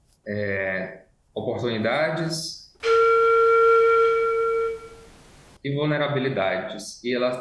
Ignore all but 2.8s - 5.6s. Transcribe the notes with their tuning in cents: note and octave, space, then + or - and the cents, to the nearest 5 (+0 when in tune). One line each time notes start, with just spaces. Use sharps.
A#4 -35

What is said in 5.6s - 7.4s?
e vulnerabilidades, e elas